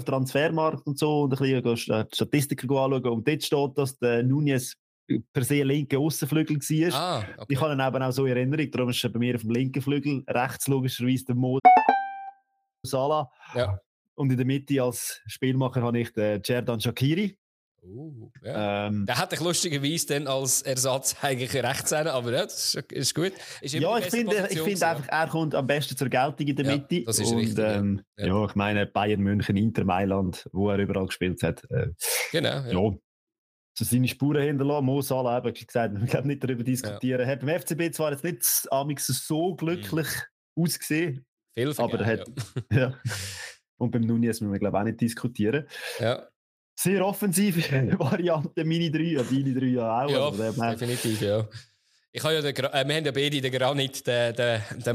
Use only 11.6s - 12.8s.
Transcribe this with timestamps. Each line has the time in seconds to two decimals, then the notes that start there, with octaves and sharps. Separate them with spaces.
11.65 F#5
11.77 A5
11.89 G5